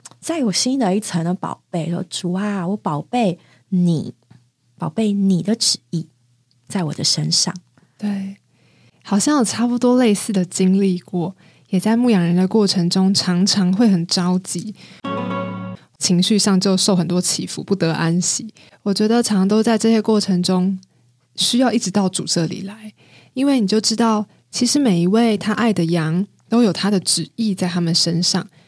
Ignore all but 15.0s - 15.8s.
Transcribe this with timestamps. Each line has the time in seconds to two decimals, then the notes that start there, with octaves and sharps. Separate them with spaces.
15.04 A2 F#3 A3 C#4 C#5
15.17 B3 B4
15.30 C#4 C#5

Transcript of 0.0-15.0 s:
再有新的一层的宝贝。说主啊，我宝贝你，宝贝你的旨意在我的身上。对，好像有差不多类似的经历过，也在牧羊人的过程中，常常会很着急。